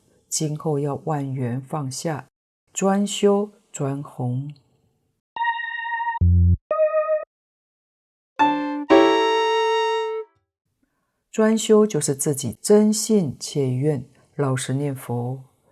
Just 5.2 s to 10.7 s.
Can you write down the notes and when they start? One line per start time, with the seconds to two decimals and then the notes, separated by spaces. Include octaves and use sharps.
5.36 A#5
6.21 F2
6.71 D#5
8.39 D4 C5 A5
8.90 E4 G4 A4 C#5 A#5